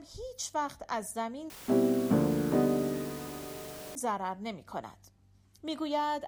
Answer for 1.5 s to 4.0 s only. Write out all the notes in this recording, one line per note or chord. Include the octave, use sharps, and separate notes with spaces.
B2 G3 C4 E4 G4
D2 D3 F3 A#3
D3 G3 B3 D#4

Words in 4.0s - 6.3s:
ضرر نمی کند می‌گوید